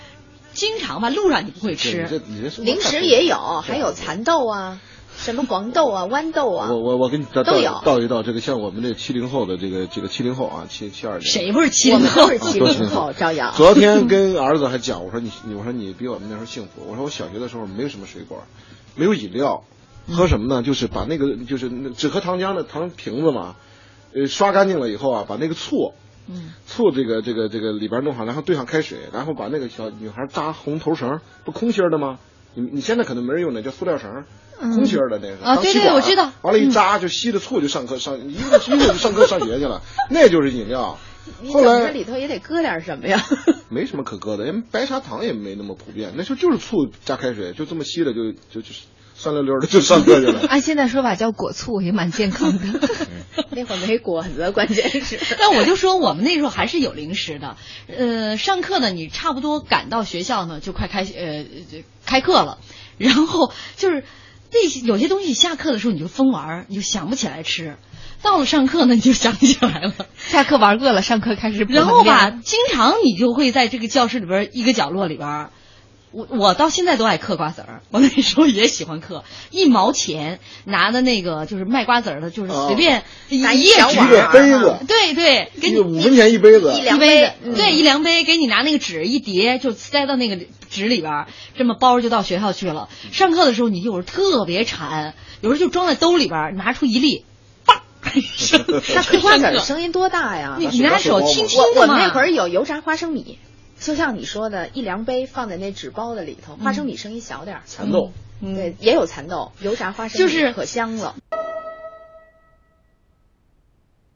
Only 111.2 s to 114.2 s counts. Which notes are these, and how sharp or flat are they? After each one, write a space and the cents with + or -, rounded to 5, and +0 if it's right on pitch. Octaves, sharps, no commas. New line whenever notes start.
E5 -35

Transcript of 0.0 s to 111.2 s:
经常吧，路上你不会吃，零食也有，还有蚕豆啊，什么黄豆啊、豌豆啊。我我我给你都有道一倒，这个像我们这七零后的这个这个七零后啊，七七二年。谁不是七零后？是七零后，朝阳。昨天跟儿子还讲，我说你你我说你比我们那时候幸福。我说我小学的时候没有什么水果，没有饮料，喝什么呢？就是把那个就是只喝糖浆的糖瓶子嘛，呃，刷干净了以后啊，把那个醋。醋这个这个这个里边弄好，然后兑上开水，然后把那个小女孩扎红头绳，不空心的吗？你你现在可能没人用那叫塑料绳，空心的那个啊，对对，我知道。完了，一扎就吸着醋就上课上，一个一个就上课上学去了，那就是饮料。后来里头也得搁点什么呀？没什么可搁的，因为白砂糖也没那么普遍，那时候就是醋加开水，就这么吸了就就就是。酸溜溜的就上课去了。按现在说法叫果醋，也蛮健康的。那会儿没果子，关键是。但我就说，我们那时候还是有零食的。呃，上课呢，你差不多赶到学校呢，就快开呃开课了。然后就是那些有些东西，下课的时候你就疯玩，你就想不起来吃。到了上课呢，你就想起来了。下课玩饿了，上课开始。然后吧，经常你就会在这个教室里边一个角落里边。我我到现在都爱嗑瓜子儿，我那时候也喜欢嗑，一毛钱拿的那个就是卖瓜子儿的，就是随便一小碗杯子，对对，给你五分钱一杯子，一杯，对一量杯，给你拿那个纸一叠，就塞到那个纸里边，这么包着就到学校去了。上课的时候你有时候特别馋，有时候就装在兜里边，拿出一粒，叭，那嗑瓜子儿声音多大呀？你你拿手轻轻的我们那会儿有油炸花生米。就像你说的，一量杯放在那纸包的里头，花生米声音小点儿，蚕豆，对，也有蚕豆，油炸花生就是可香了。